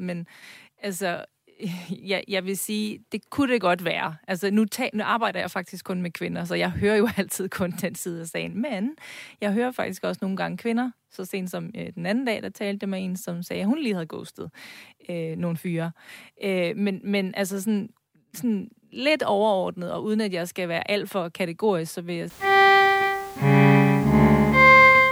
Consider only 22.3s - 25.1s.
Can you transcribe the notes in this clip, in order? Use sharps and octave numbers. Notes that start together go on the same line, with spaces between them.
G4
C#3 G3
D2 G#3
C5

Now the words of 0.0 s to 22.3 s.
Men altså, ja, jeg vil sige, det kunne det godt være. Altså, nu, ta- nu arbejder jeg faktisk kun med kvinder, så jeg hører jo altid kun den side af sagen. Men jeg hører faktisk også nogle gange kvinder, så sent som øh, den anden dag, der talte jeg med en, som sagde, at hun lige havde ghostet øh, nogle fyre. Øh, men, men altså sådan, sådan lidt overordnet, og uden at jeg skal være alt for kategorisk, så vil jeg